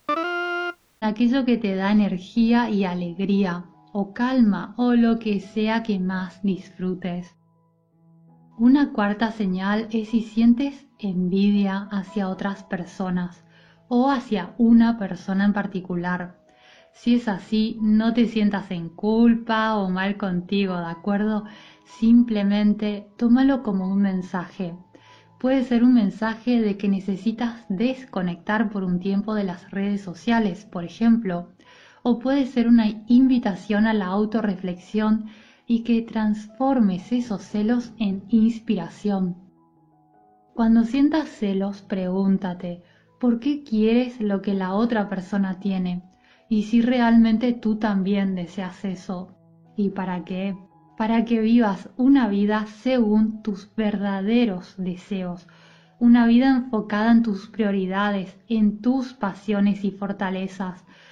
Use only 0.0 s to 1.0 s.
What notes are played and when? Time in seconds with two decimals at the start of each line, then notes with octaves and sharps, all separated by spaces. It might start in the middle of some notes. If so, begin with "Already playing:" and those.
0.09 D4
0.16 E4
0.24 F4